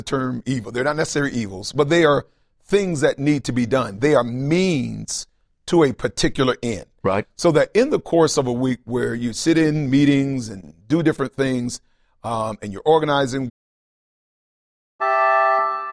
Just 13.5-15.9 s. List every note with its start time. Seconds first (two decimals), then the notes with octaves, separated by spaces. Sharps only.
15.01 G4 E5 A5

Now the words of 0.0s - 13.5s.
term evil. They're not necessary evils, but they are things that need to be done. They are means to a particular end. Right. So that in the course of a week where you sit in meetings and do different things, um, and you're organizing